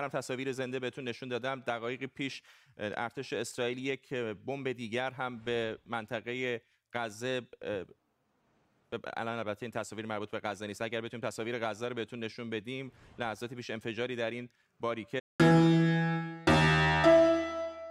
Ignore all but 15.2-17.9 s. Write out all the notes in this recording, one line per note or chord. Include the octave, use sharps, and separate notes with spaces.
E3
D#2
E4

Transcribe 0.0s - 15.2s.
هم تصاویر زنده بهتون نشون دادم دقایقی پیش ارتش اسرائیل یک بمب دیگر هم به منطقه غزه الان البته این تصاویر مربوط به غزه نیست. اگر بتونیم تصاویر غزه رو بهتون نشون بدیم لحظاتی پیش انفجاری در این باریکه